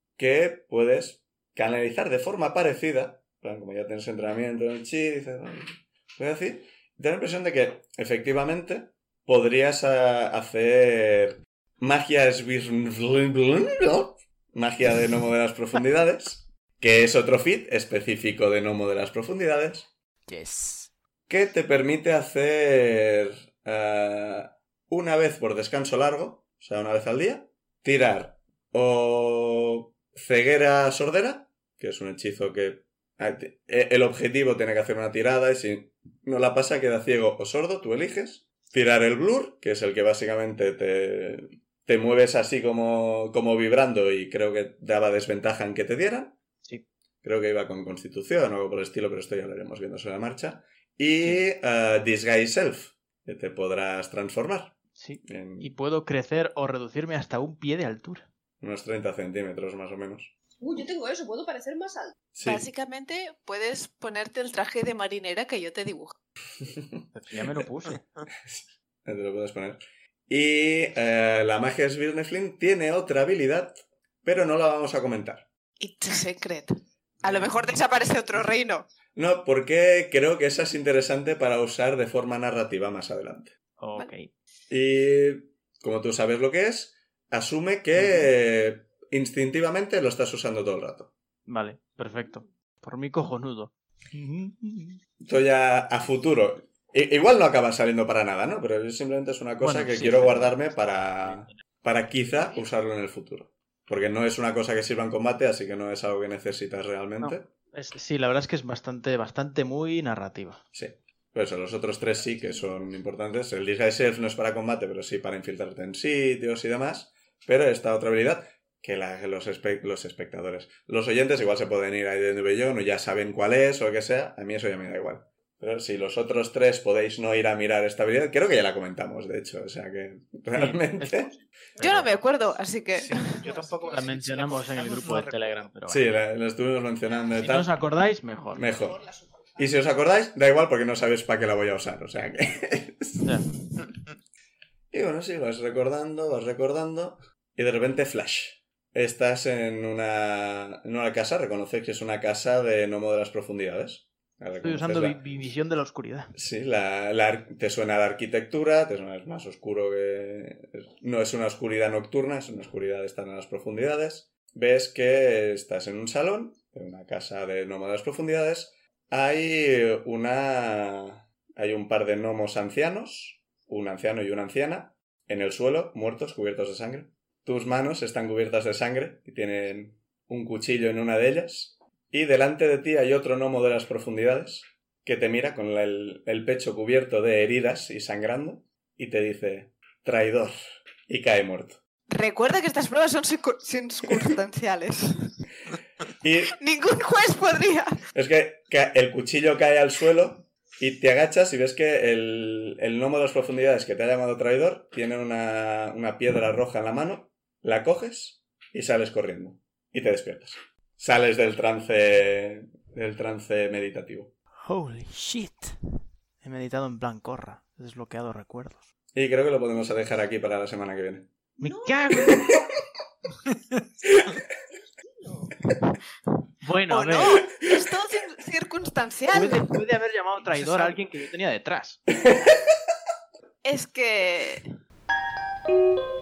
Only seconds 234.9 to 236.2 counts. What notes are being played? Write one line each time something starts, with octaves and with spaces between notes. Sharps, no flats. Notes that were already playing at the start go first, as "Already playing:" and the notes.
G5 A#5 G#6
G5
F#4 D#5
C5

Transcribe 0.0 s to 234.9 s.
que puedes canalizar de forma parecida, como ya tienes entrenamiento en el chi, dices, "Vale, voy a decir, te da la impresión de que efectivamente podrías ah, hacer magia magia de gnomo de las profundidades, que es otro fit específico de gnomo de las profundidades, Yes. que te permite hacer eh, una vez por descanso largo, o sea, una vez al día, tirar o ceguera sordera, que es un hechizo que ah, eh, el objetivo tiene que hacer una tirada y si no la pasa queda ciego o sordo, tú eliges. Tirar el blur, que es el que básicamente te, te mueves así como, como vibrando y creo que daba desventaja en que te dieran. Sí. Creo que iba con constitución o algo por el estilo, pero esto ya lo iremos viendo sobre la marcha. Y eh, Disguise Self, que te podrás transformar Sí. en Y puedo crecer o reducirme hasta un pie de altura. unos 30 centímetros más o menos. Uh, yo tengo eso, puedo parecer más alto. Sí. Básicamente puedes ponerte el traje de marinera que yo te dibujo. Ya me lo puse. Ya te lo puedes poner. Y eh, la magia Svirneflin tiene otra habilidad, pero no la vamos a comentar. It's a secret. A lo mejor desaparece otro reino. No, porque creo que esa es interesante para usar de forma narrativa más adelante. Ok. Y como tú sabes lo que es, asume que instintivamente lo estás usando todo el rato. Vale, perfecto. Por mí cojonudo. Esto ya a futuro. Igual no acaba saliendo para nada, ¿no? Pero simplemente es una cosa Bueno, que sí, quiero guardarme para, para quizá usarlo en el futuro. Porque no es una cosa que sirva en combate, así que no es algo que necesitas realmente. Es- sí, la verdad es que es bastante, bastante muy narrativa. Sí. Por eso, los otros tres sí que son importantes. El Disguise Self no es para combate, pero sí para infiltrarte en sitios y demás. Pero esta otra habilidad, que la- los, espe- los espectadores. Los oyentes igual se pueden ir ahí de Nubellón o ya saben cuál es o lo que sea. A mí eso ya me da igual. Pero si los otros tres podéis no ir a mirar esta habilidad, creo que ya la comentamos, de hecho. O sea que realmente. Yo no me acuerdo, así que. Sí, yo tampoco La mencionamos en el grupo de Telegram, pero Sí, la, la estuvimos mencionando y Si no tal. os acordáis, mejor. Mejor. Y si os acordáis, da igual porque no sabéis para qué la voy a usar. O sea que. Ya. Y bueno, sí, vas recordando, vas recordando. Y de repente, flash. Estás en una, en una casa, reconoces que es una casa de Nomo de las Profundidades. Estoy usando la- mi, visión de la oscuridad. Sí, la, te suena la arquitectura, te suena es más oscuro que... No es una oscuridad nocturna, es una oscuridad de estar en las profundidades. Ves que estás en un salón, en una casa de las Profundidades. Hay una... Hay un par de gnomos ancianos, un anciano y una anciana, en el suelo, muertos, cubiertos de sangre. Tus manos están cubiertas de sangre y tienen un cuchillo en una de ellas. Y delante de ti hay otro gnomo de las profundidades que te mira con el, el pecho cubierto de heridas y sangrando y te dice traidor y cae muerto. Recuerda que estas pruebas son circu- circunstanciales. Y Ningún juez podría. es que el cuchillo cae al suelo y te agachas y ves que el, el gnomo de las profundidades que te ha llamado traidor tiene una, una piedra roja en la mano, la coges y sales corriendo y te despiertas. Sales del trance del trance meditativo. Holy shit. He meditado en plan corra. He desbloqueado recuerdos. Y creo que lo podemos dejar aquí para la semana que viene. ¡Me cago! bueno, ¿O a ver. no? Es todo cir- circunstancial. Puede, puede haber llamado traidor a alguien que yo tenía detrás. Es que.